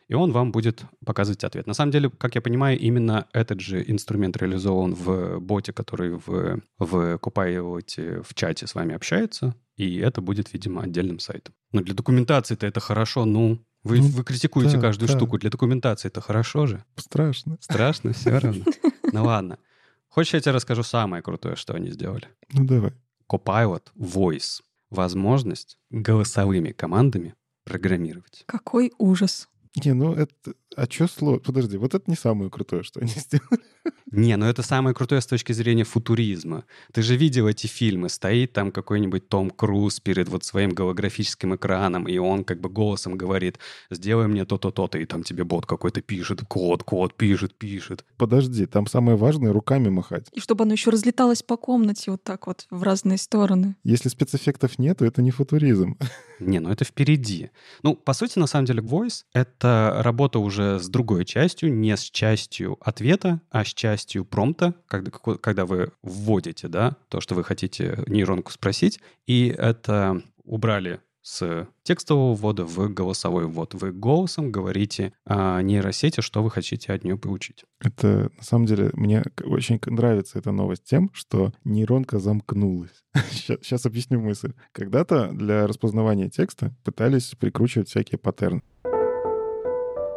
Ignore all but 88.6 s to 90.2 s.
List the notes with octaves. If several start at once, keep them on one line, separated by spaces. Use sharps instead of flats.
B4
A4
B4
A4
B4
D5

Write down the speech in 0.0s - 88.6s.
И он вам будет показывать ответ. На самом деле, как я понимаю, именно этот же инструмент реализован в боте, который в, в Copilot в чате с вами общается, и это будет, видимо, отдельным сайтом. Но для документации-то это хорошо, ну, вы, ну, вы критикуете да, каждую да. штуку. Для документации это хорошо же. Страшно. Страшно, все равно. Ну ладно. Хочешь, я тебе расскажу самое крутое, что они сделали? Ну давай. Copilot Voice. Возможность голосовыми командами программировать. Какой ужас. Не, ну это... А что слово? Подожди, вот это не самое крутое, что они сделали. Не, ну это самое крутое с точки зрения футуризма. Ты же видел эти фильмы. Стоит там какой-нибудь Том Круз перед вот своим голографическим экраном, и он как бы голосом говорит, сделай мне то-то, то-то, и там тебе бот какой-то пишет, код, код, пишет, пишет. Подожди, там самое важное— руками махать. И чтобы оно еще разлеталось по комнате вот так вот в разные стороны. Если спецэффектов нет, то это не футуризм. Не, ну это впереди. Ну, по сути, на самом деле, Voice— это работа уже с другой частью, не с частью ответа, а с частью промпта, когда, когда вы вводите, да, то, что вы хотите нейронку спросить, и это убрали с текстового ввода в голосовой ввод. Вы голосом говорите о нейросети, что вы хотите от нее получить. Это, на самом деле, мне очень нравится эта новость тем, что нейронка замкнулась. сейчас, сейчас объясню мысль. Когда-то для распознавания текста пытались прикручивать всякие паттерны.